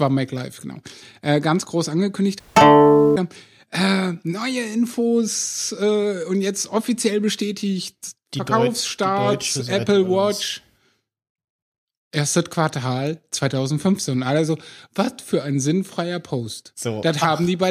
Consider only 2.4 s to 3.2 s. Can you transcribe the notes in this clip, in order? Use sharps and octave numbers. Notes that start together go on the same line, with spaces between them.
D3 A3 A4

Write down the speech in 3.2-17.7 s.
haben, äh, neue Infos äh, und jetzt offiziell bestätigt, Die Verkaufsstart, Apple. Watch. Erstes Quartal 2015. Und alle so, was für ein sinnfreier Post. So. Das haben die bei